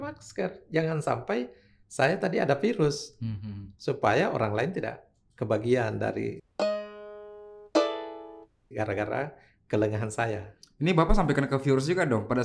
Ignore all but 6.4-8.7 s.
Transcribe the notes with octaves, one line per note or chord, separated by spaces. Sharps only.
G#3 D#5
E4 G#4 A4 B4 D5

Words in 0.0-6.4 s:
masker. Jangan sampai saya tadi ada virus Mhm. supaya orang lain tidak kebagian dari